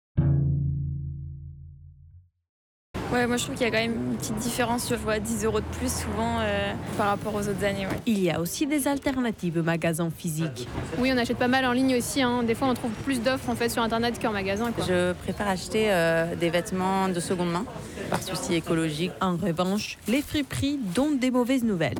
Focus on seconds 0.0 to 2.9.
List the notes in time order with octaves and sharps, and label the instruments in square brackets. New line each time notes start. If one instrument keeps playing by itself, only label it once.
[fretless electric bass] F1 E2 C#3 E3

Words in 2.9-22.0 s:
Ouais, moi je trouve qu'il y a quand même une petite différence, je vois 10 euros de plus souvent euh, par rapport aux autres années. Ouais. Il y a aussi des alternatives aux magasins physiques. Oui, on achète pas mal en ligne aussi. Hein. Des fois, on trouve plus d'offres en fait sur internet qu'en magasin. Quoi. Je préfère acheter euh, des vêtements de seconde main par souci écologique. En revanche, les friperies donnent des mauvaises nouvelles.